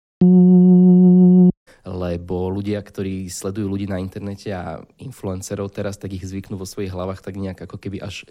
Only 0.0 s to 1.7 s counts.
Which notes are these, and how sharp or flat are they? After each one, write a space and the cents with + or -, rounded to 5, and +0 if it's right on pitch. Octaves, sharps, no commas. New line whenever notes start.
F#3 -35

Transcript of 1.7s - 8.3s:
lebo ľudia, ktorí sledujú ľudí na internete a influencerov teraz, tak ich zvyknú vo svojich hlavách tak nejak ako keby až